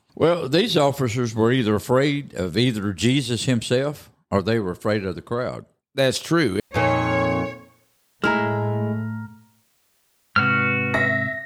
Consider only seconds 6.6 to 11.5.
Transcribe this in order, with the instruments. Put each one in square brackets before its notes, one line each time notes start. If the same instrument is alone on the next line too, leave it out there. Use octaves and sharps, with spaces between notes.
[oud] F2 A#2 D#3 [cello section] C#5
[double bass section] A2 A3 [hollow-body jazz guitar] G#3 E4 [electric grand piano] A#5 F6
[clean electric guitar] G#2 C3 [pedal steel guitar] F#4 B4 F6
[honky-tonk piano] E5 A#6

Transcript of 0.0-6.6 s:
Well, these officers were either afraid of either Jesus himself or they were afraid of the crowd. That's true.